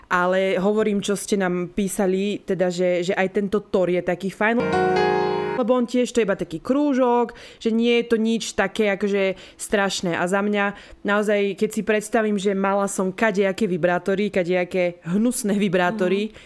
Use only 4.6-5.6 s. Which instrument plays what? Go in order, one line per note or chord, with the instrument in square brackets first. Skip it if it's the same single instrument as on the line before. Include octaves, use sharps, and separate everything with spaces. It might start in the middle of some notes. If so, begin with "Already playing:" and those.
Already playing: [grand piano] F#2 D#3 G#3 A#4 C5
F#4
G#4